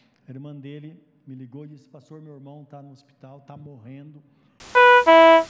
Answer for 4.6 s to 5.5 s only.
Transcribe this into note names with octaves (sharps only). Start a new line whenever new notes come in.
B4
E4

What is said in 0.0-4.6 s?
a irmã dele me ligou e disse: Pastor, meu irmão está no hospital, está morrendo.